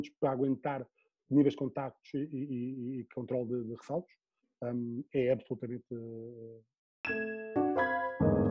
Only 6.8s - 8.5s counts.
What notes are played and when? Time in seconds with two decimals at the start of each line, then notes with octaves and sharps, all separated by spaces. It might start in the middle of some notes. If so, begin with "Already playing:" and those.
7.05 A3 G#6 E7
7.56 D4 F#4
7.76 C5 F5 B5 G#6
8.20 G1 E2 G#2 A#3 B3 D#5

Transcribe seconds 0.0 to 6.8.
para aguentar níveis de contactos e, e, e controle de, de ressaltos. Um, é absolutamente uh,